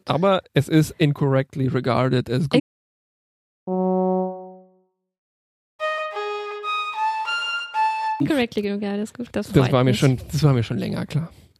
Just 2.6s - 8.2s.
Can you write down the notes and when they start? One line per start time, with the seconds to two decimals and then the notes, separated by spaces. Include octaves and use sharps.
3.68 F#3
5.81 D#5
6.13 G#4
6.65 D#6
6.96 A5
7.28 F6
7.75 A5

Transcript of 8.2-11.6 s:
Incorrectly regarded, das, gut, das, Das war mir schon, das war mir schon länger klar.